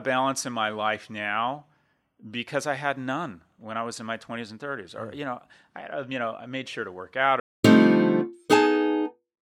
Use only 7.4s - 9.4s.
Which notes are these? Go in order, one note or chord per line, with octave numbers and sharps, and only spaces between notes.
D3 F3 G3 A3 C4 D#4
B3 D#4 G#4 G#5 A5